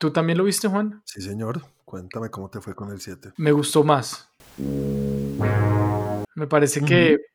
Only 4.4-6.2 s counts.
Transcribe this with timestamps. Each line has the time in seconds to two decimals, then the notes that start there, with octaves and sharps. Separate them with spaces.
4.59 C#2
5.39 B1 G#2